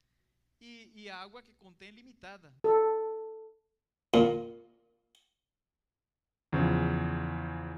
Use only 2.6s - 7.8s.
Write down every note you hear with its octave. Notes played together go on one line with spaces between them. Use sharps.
A4
A#2
E2 C#3 F3